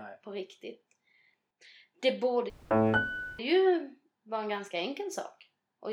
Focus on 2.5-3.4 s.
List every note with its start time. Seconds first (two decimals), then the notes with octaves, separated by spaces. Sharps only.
2.71 A2
2.94 F#6